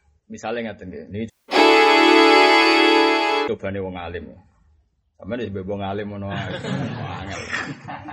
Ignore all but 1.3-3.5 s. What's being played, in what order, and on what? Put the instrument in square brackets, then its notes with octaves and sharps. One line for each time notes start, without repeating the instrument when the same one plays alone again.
[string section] D4 E4 F#4 G#4 A4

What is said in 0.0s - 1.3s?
misalnya ngaten nggih, niki